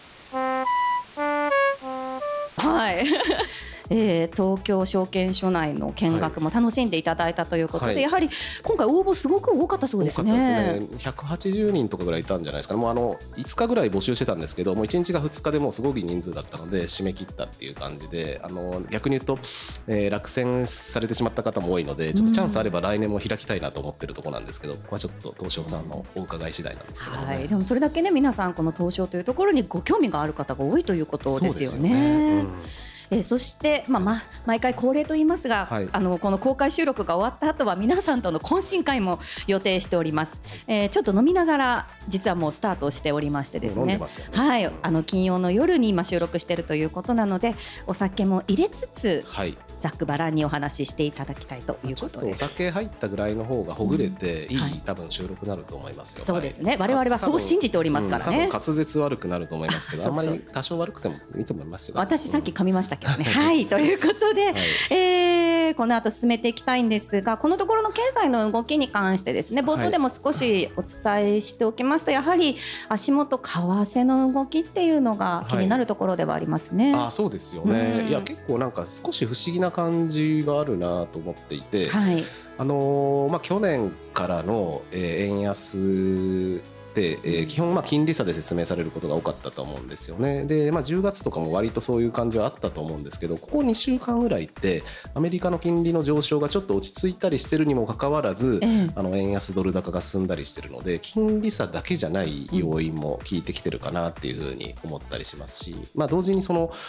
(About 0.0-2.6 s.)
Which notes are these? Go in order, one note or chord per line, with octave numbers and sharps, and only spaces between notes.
C4
B5
D4
C#5
C4
D5